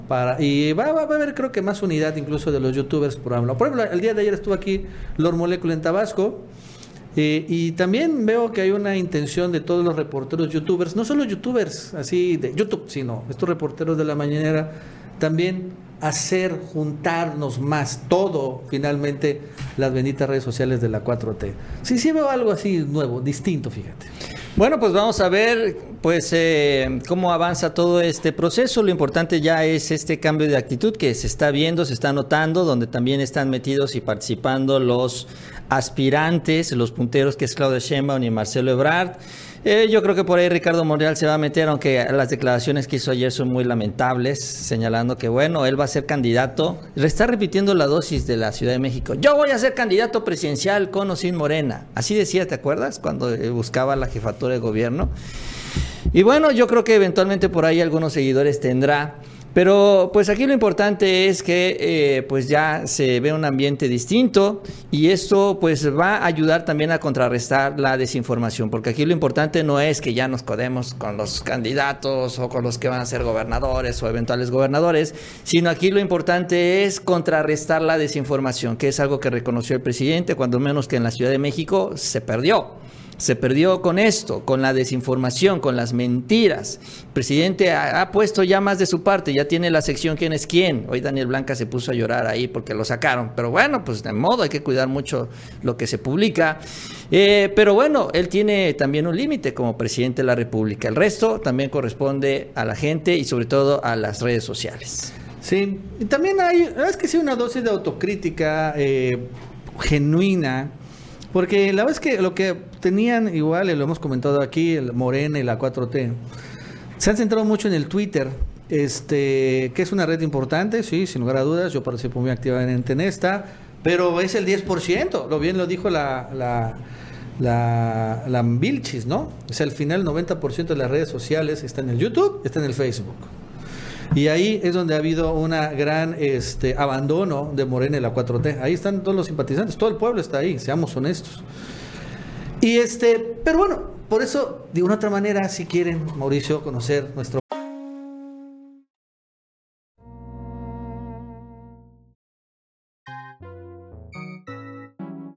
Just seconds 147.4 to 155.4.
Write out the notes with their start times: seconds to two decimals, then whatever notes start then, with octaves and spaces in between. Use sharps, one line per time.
147.52 C#4 D#4
150.02 B1 A#3
153.06 C3 G#5 C6 G6 A#6
153.40 F#2 F4 B4
153.92 E2 A2
154.12 D#3 F#3 D#6 C#7 D7
154.47 A2 C#4 B4 E6 A#6 B6
154.99 E3 F#3 G3 C#4 E4